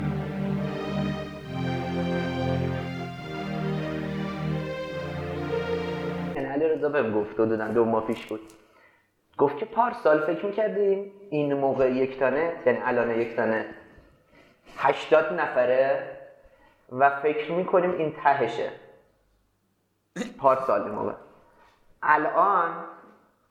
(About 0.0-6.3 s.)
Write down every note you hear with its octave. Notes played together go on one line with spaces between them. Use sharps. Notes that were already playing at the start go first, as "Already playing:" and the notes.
Already playing: D#2 D3 G3
D#5
F2 C3 F3 G5
G5
F5
D#2 D#3 G3 F5
D#5
D5
C5
F2 D3 F3
A#4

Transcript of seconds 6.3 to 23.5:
یعنی علی رضا بهم گفت دو دو ماه پیش بود. گفت که پارسال فکر می‌کردیم این موقع یک تانه یعنی الان یک تانه 80 نفره و فکر می‌کنیم این تهشه. پارسال موقع. الان